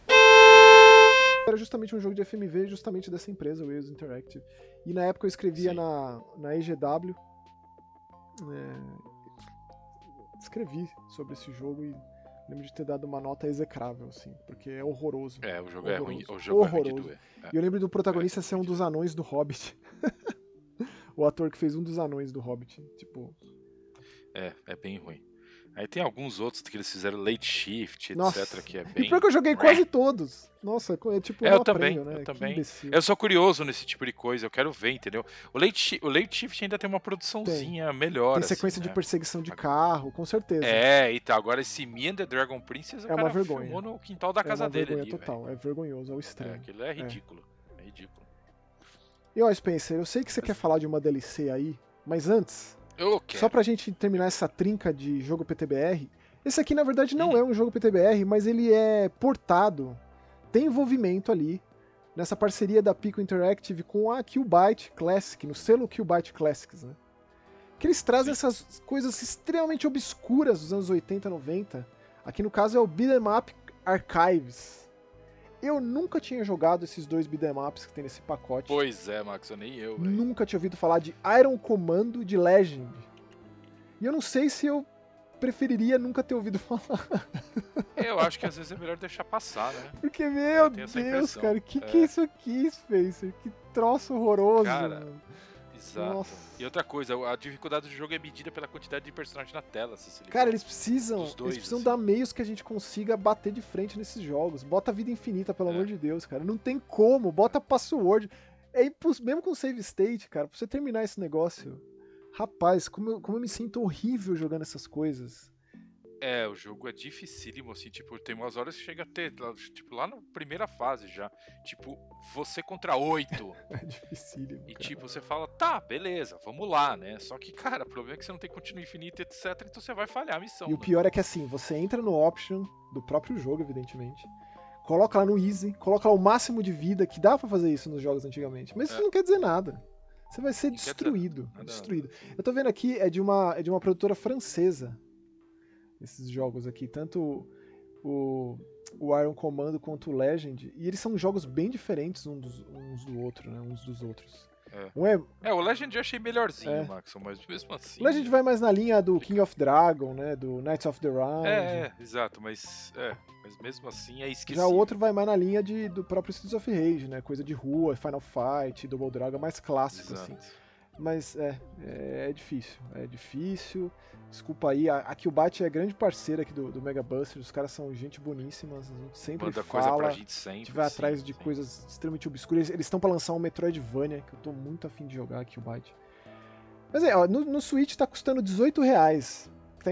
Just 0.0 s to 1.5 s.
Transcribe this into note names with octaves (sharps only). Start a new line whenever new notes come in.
A4 C5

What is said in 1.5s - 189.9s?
era justamente um jogo de FMV, justamente dessa empresa, o Wales Interactive. E na época eu escrevia na, na EGW. É, escrevi sobre esse jogo e lembro de ter dado uma nota execrável, assim, porque é horroroso. É, o jogo horroroso. é ruim. O jogo horroroso. é ruim de doer. É. E eu lembro do protagonista ser um dos anões do Hobbit. o ator que fez um dos anões do Hobbit. Tipo. É, é bem ruim. Aí tem alguns outros que eles fizeram late shift, Nossa. etc, que é bem. E pior que eu joguei quase todos. Nossa, é tipo. É, um eu também, aprêmio, né? eu também. Eu sou curioso nesse tipo de coisa, eu quero ver, entendeu? O late, o late shift ainda tem uma produçãozinha melhor. Tem sequência assim, de né? perseguição de carro, com certeza. É, e tá. Agora esse Me and the Dragon Princess, o É uma vergonha. filmou no quintal da É casa uma dele vergonha ali, total. É vergonhoso ao É, extremo. aquilo é ridículo. É, ridículo. E ó, Spencer, eu sei que você quer falar de uma DLC aí, mas antes, Quero. só pra gente terminar essa trinca de jogo PTBR, esse aqui na verdade não Hum. é um jogo PTBR, mas ele é portado, tem envolvimento ali nessa parceria da Pico Interactive com a Qbyte Classic, no selo Qbyte Classics, né? Que eles trazem Sim. essas coisas extremamente obscuras dos anos 80 90. Aqui no caso é o Beat'em Up Archives. Eu nunca tinha jogado esses dois beat'em ups que tem nesse pacote. Pois é, Max, eu nem eu, velho. Nunca tinha ouvido falar de Iron Commando e de Legend. E eu não sei se eu preferiria nunca ter ouvido falar. Eu acho que às vezes é melhor deixar passar, né? Porque, meu Deus, cara, que É. que é isso aqui, Spencer? Que troço horroroso. Cara, mano. Exato. Nossa. E outra coisa, a dificuldade do jogo é medida pela quantidade de personagens na tela, se ligou. Cara, eles precisam, dois, eles precisam assim. dar meios que a gente consiga bater de frente nesses jogos. Bota vida infinita, pelo É. amor de Deus, cara. Não tem como, bota password. É mesmo com save state, cara, pra você terminar esse negócio. Rapaz, como eu, como eu me sinto horrível jogando essas coisas. É, o jogo é dificílimo, assim, tipo, tem umas horas que chega a ter, tipo, lá na primeira fase já, tipo, você contra oito. É dificílimo. E cara. tipo, você fala, tá, beleza, vamos lá, né? Só que, cara, o problema é que você não tem continuo infinito, etc, então você vai falhar a missão. E o né? pior é que assim, você entra no option do próprio jogo, evidentemente. Coloca lá no easy, coloca lá o máximo de vida, que dá pra fazer isso nos jogos antigamente. Mas isso É. não quer dizer nada. Você vai ser Não quer dizer destruído. destruído. Eu tô vendo aqui, é de uma, é de uma produtora francesa. Esses jogos aqui. Tanto o, o Iron Commando quanto o Legend. E eles são jogos bem diferentes uns, dos- uns do outro, né? Uns dos outros. É. Um é, É, o Legend eu achei melhorzinho, É. Max, mas mesmo assim. o Legend vai mais na linha do King of Dragon, né? Do Knights of the Round. É, é, exato, mas. É, mas mesmo assim é esquisito. Já o outro vai mais na linha de, do próprio Streets of Rage, né? Coisa de rua, Final Fight, Double Dragon, mais clássico, Exato. assim. Mas é, é, é difícil, é difícil. Desculpa aí, a, a Killbot é grande parceira aqui do, do Mega Buster, os caras são gente boníssima, a gente sempre Manda coisa fala, pra a gente sempre. gente vai sim, atrás de sim. coisas extremamente obscuras. Eles estão pra lançar um Metroidvania, que eu tô muito afim de jogar, a Killbot. Mas é, ó, no, no Switch tá custando 18 reais, tá